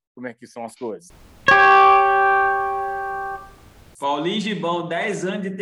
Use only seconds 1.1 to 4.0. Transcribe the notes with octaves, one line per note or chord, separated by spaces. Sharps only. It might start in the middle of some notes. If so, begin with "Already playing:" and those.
G4 C#5